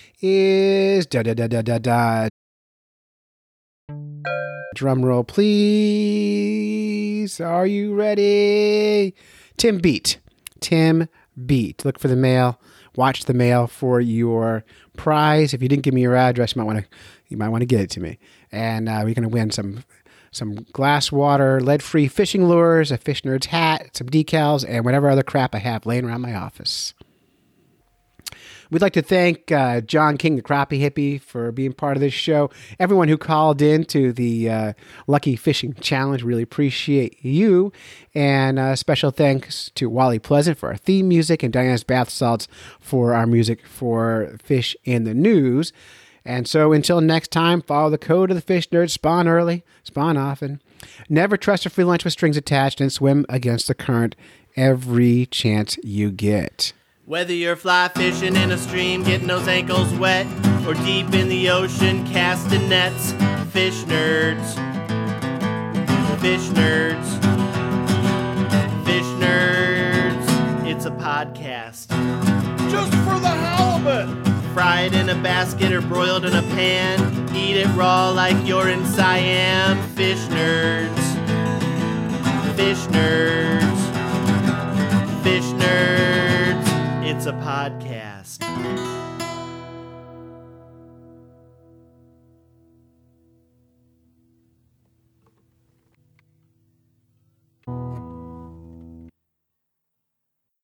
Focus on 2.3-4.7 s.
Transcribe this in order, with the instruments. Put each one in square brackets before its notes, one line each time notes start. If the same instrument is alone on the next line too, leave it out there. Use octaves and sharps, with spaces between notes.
[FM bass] D3
[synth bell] C5 G6 [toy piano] D5 F5